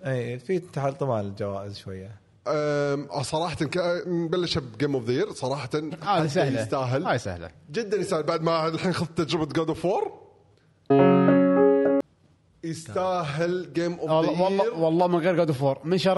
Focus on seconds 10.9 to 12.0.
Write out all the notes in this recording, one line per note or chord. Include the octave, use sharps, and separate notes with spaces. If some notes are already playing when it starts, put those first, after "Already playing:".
Already playing: C#3
F#3
C#4
G#4
C#4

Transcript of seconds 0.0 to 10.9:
اي في تحال طبعا الجوائز شوية. أم، صراحة ك- نبلش ب Game of the صراحة هذه سهلة. يستاهل. هاي سهلة. جدا يستاهل. بعد ما الحين خذت تجربة God of War